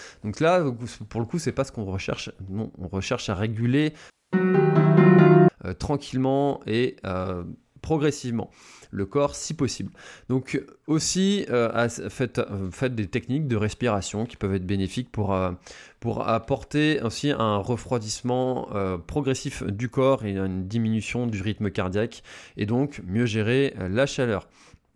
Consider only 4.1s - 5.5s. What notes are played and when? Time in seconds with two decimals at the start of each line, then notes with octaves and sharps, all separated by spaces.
4.33 F#3 F#4
4.54 D#3 G4
4.75 D#3 E4
4.97 F#3 F4
5.18 D#3 F4